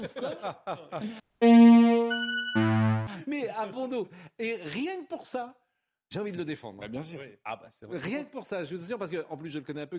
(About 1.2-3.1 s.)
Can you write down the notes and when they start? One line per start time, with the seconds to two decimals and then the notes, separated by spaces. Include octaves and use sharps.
1.41 A#3
2.10 F#6
2.55 A2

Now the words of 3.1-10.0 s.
Mais à bon dos. Et rien que pour ça, j'ai envie de le défendre. Bah, bien sûr. Oui. Ah bah c'est vrai. Rien que pour ça, je vous assure, parce qu'en plus je le connais un peu,